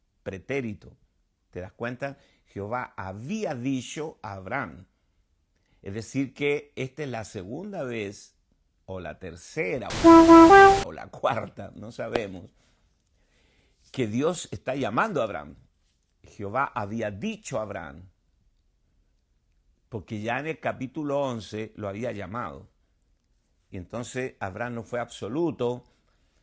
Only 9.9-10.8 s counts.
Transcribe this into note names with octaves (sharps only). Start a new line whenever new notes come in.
E4
E4
G4